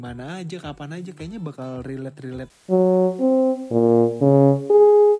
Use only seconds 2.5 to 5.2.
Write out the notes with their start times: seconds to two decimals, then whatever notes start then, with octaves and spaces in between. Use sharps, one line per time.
2.70 F#3
3.20 C4
3.71 A#2
4.22 C#3
4.70 G#4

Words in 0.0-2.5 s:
mana aja, kapan aja, kayaknya bakal relate-relate